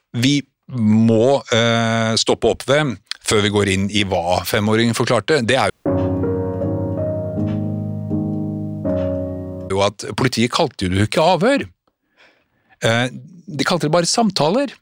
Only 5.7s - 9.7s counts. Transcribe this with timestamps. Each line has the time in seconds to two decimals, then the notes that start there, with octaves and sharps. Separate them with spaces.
5.86 G#1 F#2 D#3 F#3 C#4 C#5
6.23 A#4
6.60 G#1 F#2 D#3 F#3 C#4 C#5
6.97 D#5
7.36 G#2 D#3 A#3
8.10 G#2 D#3 A#3
8.84 F#2 F#3 C#4 D#5